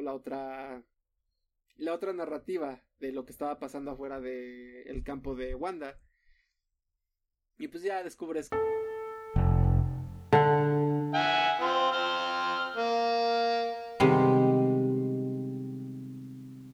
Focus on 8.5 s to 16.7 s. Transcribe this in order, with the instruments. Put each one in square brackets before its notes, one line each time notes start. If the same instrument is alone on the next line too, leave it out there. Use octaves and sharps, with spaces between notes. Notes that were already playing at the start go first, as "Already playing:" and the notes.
[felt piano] A4
[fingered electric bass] F1
[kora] D3 F#5
[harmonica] E5 F#5 G#5
C4 F4
C4 C5 F6
A#3
[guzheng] C3 D#3 G3 G#3 B3 C4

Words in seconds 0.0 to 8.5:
la otra la otra narrativa de lo que estaba pasando afuera del campo de Wanda. Y pues ya descubres